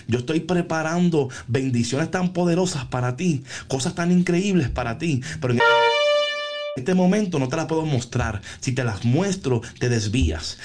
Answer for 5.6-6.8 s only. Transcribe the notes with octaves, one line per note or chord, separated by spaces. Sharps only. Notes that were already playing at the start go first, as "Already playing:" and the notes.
Already playing: A#4 D5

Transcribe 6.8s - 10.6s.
este momento no te las puedo mostrar. Si te las muestro, te desvías.